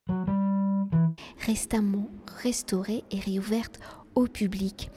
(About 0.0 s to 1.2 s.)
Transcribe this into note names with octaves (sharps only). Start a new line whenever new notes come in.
F#3
G3
E3